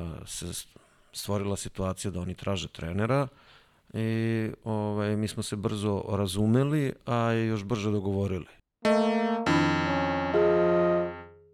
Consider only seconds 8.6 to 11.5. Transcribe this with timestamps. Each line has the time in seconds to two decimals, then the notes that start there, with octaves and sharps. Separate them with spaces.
8.85 A3 A#3 D#5
9.46 F2 D#3 D4 E4
9.87 C#4
10.34 F3 G#4 D#5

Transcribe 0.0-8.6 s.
se stvorila situacija da oni traže trenera i ovaj, mi smo se brzo razumeli, a još brže dogovorili.